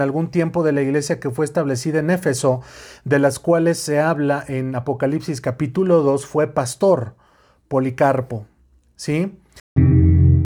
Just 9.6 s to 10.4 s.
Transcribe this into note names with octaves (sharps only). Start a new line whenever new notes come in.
F2 C3 D#3